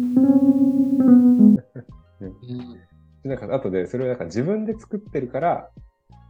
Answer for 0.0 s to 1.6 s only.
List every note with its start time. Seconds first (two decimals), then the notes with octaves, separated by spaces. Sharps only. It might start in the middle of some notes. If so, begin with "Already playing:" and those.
Already playing: B3
0.17 C4
0.24 C#4
1.00 C4
1.08 B3
1.39 G#3